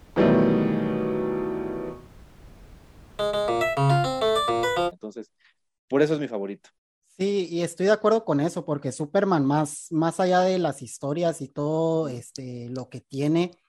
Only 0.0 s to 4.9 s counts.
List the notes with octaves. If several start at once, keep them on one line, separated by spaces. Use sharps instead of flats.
B2 D#3 E3 F#3 G3 A3
G#3
G#3
A#2
E5
C#3
F4
C4
A3
D5
A#2
B4
F3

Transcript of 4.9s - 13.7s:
Entonces, por eso es mi favorito. Sí, y estoy de acuerdo con eso, porque Superman, más, más allá de las historias y todo este, lo que tiene